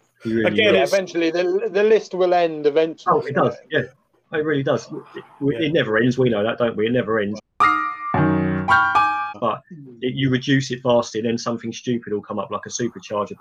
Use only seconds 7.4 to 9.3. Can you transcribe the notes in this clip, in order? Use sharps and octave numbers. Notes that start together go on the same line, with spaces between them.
D6 D#6 F6 A#6 C7
F#2 D#3
G5 B5 C#6 F6 G6
G#5 D6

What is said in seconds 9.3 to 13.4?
Wow. But it, you reduce it vastly, and then something stupid will come up, like a supercharger